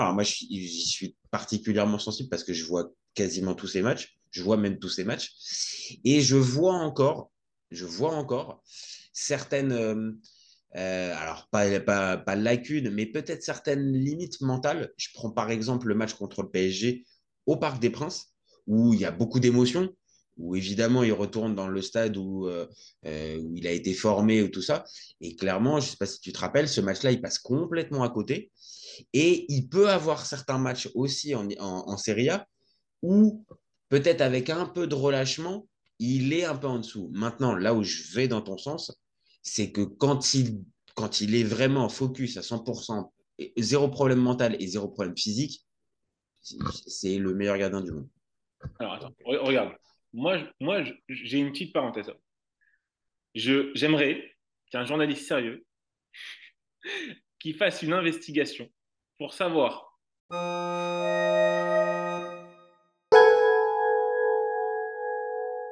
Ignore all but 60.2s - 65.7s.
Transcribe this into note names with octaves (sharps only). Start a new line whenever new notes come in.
F3 D#6
D#5
A4 B4 F#5 G#5 G#6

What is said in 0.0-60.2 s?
Alors moi, j'y suis particulièrement sensible parce que je vois quasiment tous ses matchs. Je vois même tous ses matchs. Et je vois encore, je vois encore certaines, euh, euh, alors pas, pas, lacunes, mais peut-être certaines limites mentales. Je prends par exemple le match contre le PSG au Parc des Princes, où il y a beaucoup d'émotions, où évidemment il retourne dans le stade où, euh, il a été formé ou tout ça. Et clairement, je ne sais pas si tu te rappelles, ce match-là, il passe complètement à côté. Et il peut avoir certains matchs aussi en, en, en Serie A où peut-être avec un peu de relâchement, il est un peu en dessous. Maintenant, là où je vais dans ton sens, c'est que quand il, quand il est vraiment focus à 100%, et zéro problème mental et zéro problème physique, c'est le meilleur gardien du monde. Alors attends, re- regarde. Moi, moi, j'ai une petite parenthèse. J'aimerais qu'un journaliste sérieux qui fasse une investigation pour savoir